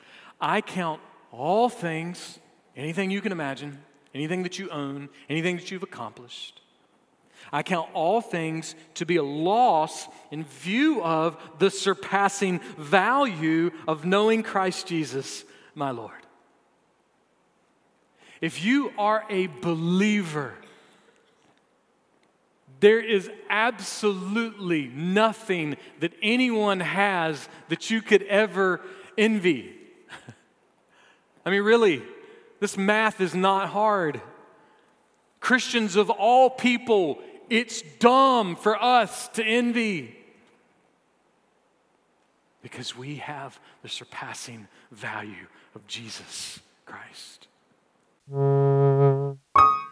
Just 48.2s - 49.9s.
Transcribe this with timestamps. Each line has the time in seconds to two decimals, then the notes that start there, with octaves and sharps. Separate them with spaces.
48.30 C#3
49.56 C#6 D#6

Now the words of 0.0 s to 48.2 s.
I count all things, anything you can imagine, anything that you own, anything that you've accomplished. I count all things to be a loss in view of the surpassing value of knowing Christ Jesus, my Lord. If you are a believer, there is absolutely nothing that anyone has that you could ever envy. I mean, really, this math is not hard. Christians of all people, it's dumb for us to envy because we have the surpassing value of Jesus Christ.